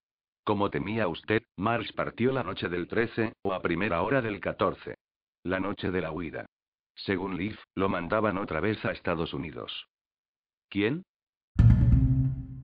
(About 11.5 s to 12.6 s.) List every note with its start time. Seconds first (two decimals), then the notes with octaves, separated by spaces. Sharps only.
11.59 A#2
11.70 B2
11.81 C#3
11.92 C3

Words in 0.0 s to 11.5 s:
Como temía usted, Marsh partió la noche del 13, o a primera hora del 14. La noche de la huida. Según Leaf, lo mandaban otra vez a Estados Unidos. ¿Quién?